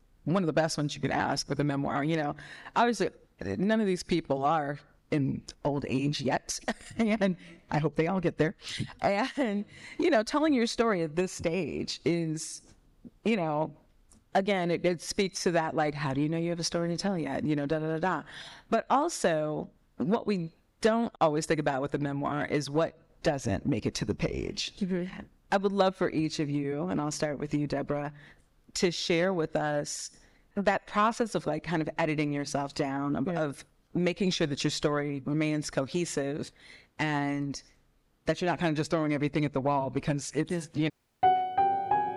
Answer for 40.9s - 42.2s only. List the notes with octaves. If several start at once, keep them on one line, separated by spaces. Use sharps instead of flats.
F#5
G5
G#5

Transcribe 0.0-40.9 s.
one of the best ones you could ask with a memoir. You know, obviously, none of these people are in old age yet. and I hope they all get there. And, you know, telling your story at this stage is, you know, again, it, it speaks to that, like, how do you know you have a story to tell yet? You know, da da da da. But also, what we don't always think about with the memoir is what doesn't make it to the page. I would love for each of you, and I'll start with you, Deborah, to share with us that process of like kind of editing yourself down, of, of making sure that your story remains cohesive and that you're not kind of just throwing everything at the wall because it is, you